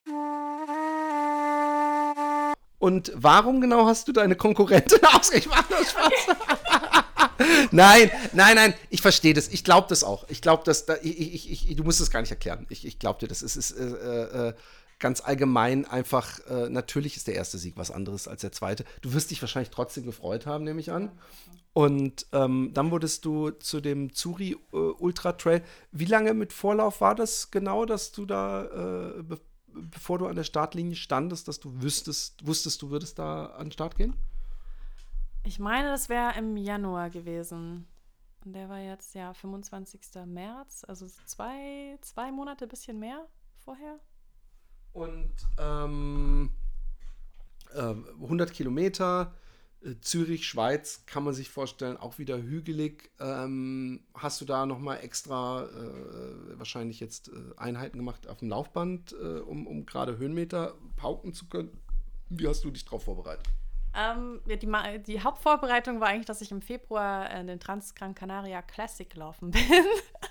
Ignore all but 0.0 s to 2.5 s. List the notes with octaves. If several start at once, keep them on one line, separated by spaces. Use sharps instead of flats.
D#4
D4
D#4
D4
D#4
D4
D4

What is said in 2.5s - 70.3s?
Und warum genau hast du deine Konkurrentin ausgemacht? nein, nein, nein, ich verstehe das. Ich glaube das auch. Ich glaube, dass da, ich, ich, ich, du musst es gar nicht erklären. Ich, ich glaube dir das. Es ist äh, äh, ganz allgemein einfach, äh, natürlich ist der erste Sieg was anderes als der zweite. Du wirst dich wahrscheinlich trotzdem gefreut haben, nehme ich an. Und ähm, dann wurdest du zu dem Zuri äh, Ultra Trail. Wie lange mit Vorlauf war das genau, dass du da, äh, be bevor du an der Startlinie standest, dass du wüsstest, wusstest, du würdest da an den Start gehen? Ich meine, das wäre im Januar gewesen. Und der war jetzt ja 25. März, also zwei, zwei Monate, bisschen mehr vorher. Und ähm, äh, 100 Kilometer, Zürich, Schweiz, kann man sich vorstellen, auch wieder hügelig. Ähm, hast du da nochmal extra äh, wahrscheinlich jetzt äh, Einheiten gemacht auf dem Laufband, äh, um, um gerade Höhenmeter pauken zu können? Wie hast du dich darauf vorbereitet? Ähm, ja, die, die Hauptvorbereitung war eigentlich, dass ich im Februar äh, den Trans Gran Canaria Classic gelaufen bin.